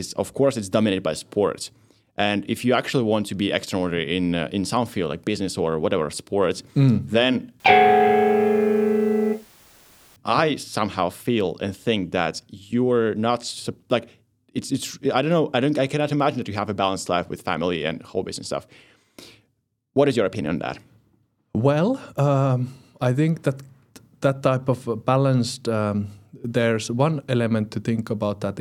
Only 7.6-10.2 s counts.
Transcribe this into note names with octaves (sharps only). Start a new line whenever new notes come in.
A3 G#4 C5 F#5 G5